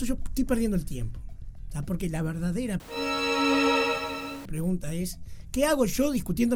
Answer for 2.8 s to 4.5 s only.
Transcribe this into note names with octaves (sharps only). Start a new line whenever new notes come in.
C#4 A#4 D#5 E6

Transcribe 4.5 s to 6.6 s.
pregunta es: ¿qué hago yo discutiendo